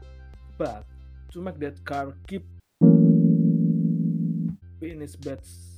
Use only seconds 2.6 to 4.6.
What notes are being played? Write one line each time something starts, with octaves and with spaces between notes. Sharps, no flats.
E3 F#3 A3 A#3 C#4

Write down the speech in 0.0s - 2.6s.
But to make that car keep